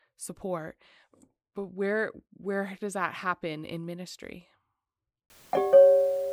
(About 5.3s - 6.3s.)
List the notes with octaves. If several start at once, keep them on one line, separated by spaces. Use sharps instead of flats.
G4 D5 F#5
C#5